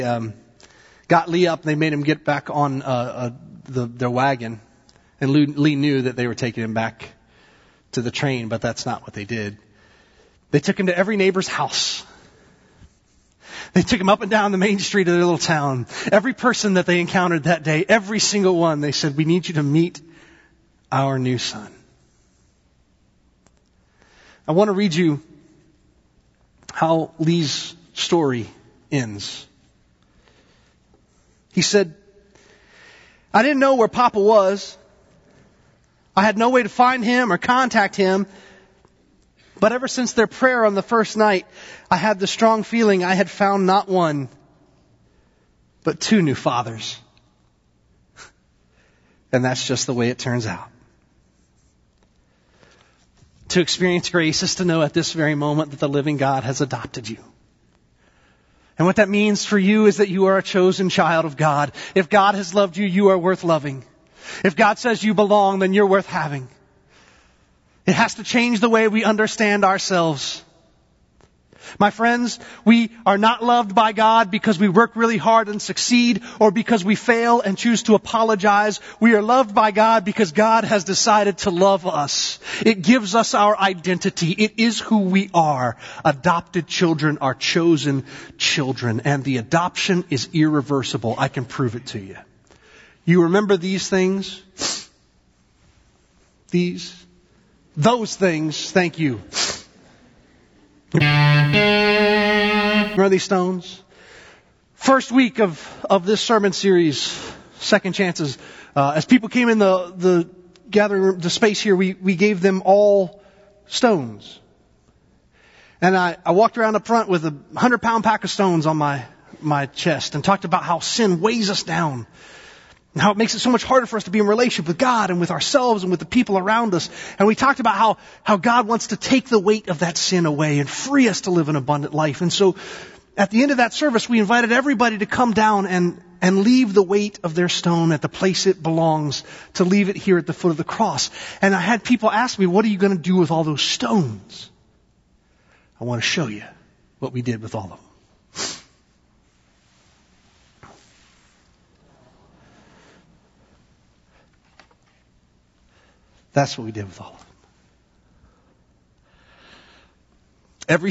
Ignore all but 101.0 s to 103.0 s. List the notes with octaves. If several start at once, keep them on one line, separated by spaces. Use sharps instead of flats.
D3
G#3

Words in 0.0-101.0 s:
um, got Lee up. They made him get back on uh, uh, the, their wagon, And Lee knew that they were taking him back to the train, but that's not what they did. They took him to every neighbor's house. They took him up and down the main street of their little town. Every person that they encountered that day, every single one, they said, we need you to meet our new son. I want to read you how Lee's story ends. He said, I didn't know where Papa was. I had no way to find him or contact him. But ever since their prayer on the first night, I had the strong feeling I had found not one, but two new fathers. And that's just the way it turns out. To experience grace is to know at this very moment that the living God has adopted you. And what that means for you is that you are a chosen child of God. If God has loved you, you are worth loving. If God says you belong, then you're worth having. It has to change the way we understand ourselves. My friends, we are not loved by God because we work really hard and succeed or because we fail and choose to apologize. We are loved by God because God has decided to love us. It gives us our identity. It is who we are. Adopted children are chosen children and the adoption is irreversible. I can prove it to you. You remember these things? These? Those things, thank you. You